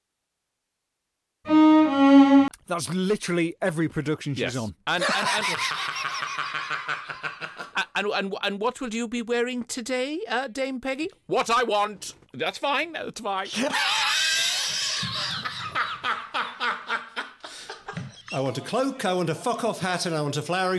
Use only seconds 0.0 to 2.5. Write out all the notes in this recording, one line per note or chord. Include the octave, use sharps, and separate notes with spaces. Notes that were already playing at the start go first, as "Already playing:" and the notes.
D#4
C#4